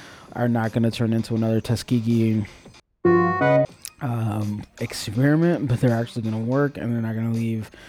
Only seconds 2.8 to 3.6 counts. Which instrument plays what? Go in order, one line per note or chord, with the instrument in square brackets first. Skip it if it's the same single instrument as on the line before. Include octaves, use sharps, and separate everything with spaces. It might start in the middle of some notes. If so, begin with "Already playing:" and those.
[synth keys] G2 [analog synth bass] F3 [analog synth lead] F4 [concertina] F#4
[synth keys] C#3 [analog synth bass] C#4 [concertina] B4 F#5 [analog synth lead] D#5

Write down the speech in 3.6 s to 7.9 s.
um, experiment, but they're actually going to work and they're not going to leave